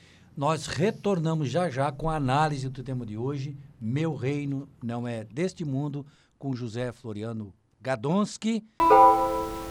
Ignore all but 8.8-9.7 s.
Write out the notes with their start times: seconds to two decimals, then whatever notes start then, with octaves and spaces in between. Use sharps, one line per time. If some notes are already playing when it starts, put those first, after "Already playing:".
Already playing: E4
8.90 A4 C5 G5 B5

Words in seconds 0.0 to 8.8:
Nós retornamos já já com a análise do tema de hoje. Meu reino não é deste mundo, com José Floriano Gadonski,